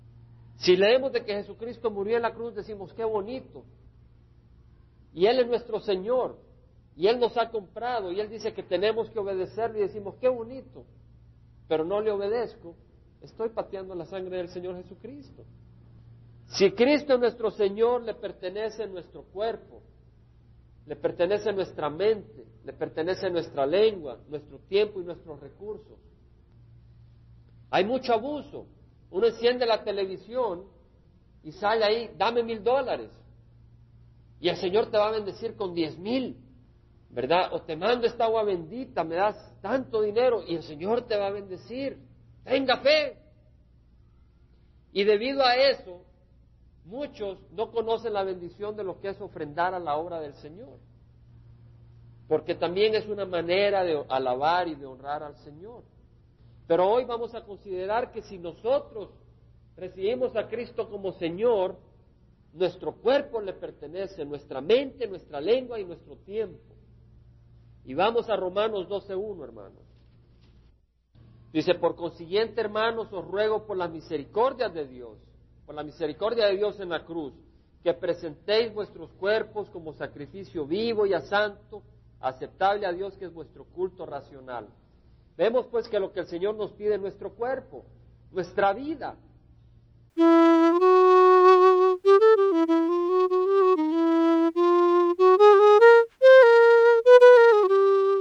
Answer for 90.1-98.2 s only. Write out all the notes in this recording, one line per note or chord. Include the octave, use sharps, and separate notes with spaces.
E4
F4
F#4
G4
A4
G4
E4
E4
F4
F#4
F#4
G4
F#4
D#4
E4
F4
F#4
G#4
G4
G#4
A#4
C5
A#4
B4
B4
A#4
G#4
F#4
G4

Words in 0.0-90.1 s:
Si leemos de que Jesucristo murió en la cruz, decimos, qué bonito. Y Él es nuestro Señor. Y Él nos ha comprado. Y Él dice que tenemos que obedecerle. Y decimos, qué bonito. Pero no le obedezco. Estoy pateando la sangre del Señor Jesucristo. Si Cristo es nuestro Señor, le pertenece nuestro cuerpo. Le pertenece nuestra mente. Le pertenece nuestra lengua, nuestro tiempo y nuestros recursos. Hay mucho abuso. Uno enciende la televisión y sale ahí, dame mil dólares. Y el Señor te va a bendecir con diez mil, ¿verdad? O te mando esta agua bendita, me das tanto dinero y el Señor te va a bendecir. Tenga fe. Y debido a eso, muchos no conocen la bendición de lo que es ofrendar a la obra del Señor. Porque también es una manera de alabar y de honrar al Señor. Pero hoy vamos a considerar que si nosotros recibimos a Cristo como Señor, nuestro cuerpo le pertenece, nuestra mente, nuestra lengua y nuestro tiempo. Y vamos a Romanos 12.1, hermanos. Dice, por consiguiente, hermanos, os ruego por la misericordia de Dios, por la misericordia de Dios en la cruz, que presentéis vuestros cuerpos como sacrificio vivo y a santo, aceptable a Dios, que es vuestro culto racional. Vemos pues que lo que el Señor nos pide es nuestro cuerpo, nuestra vida.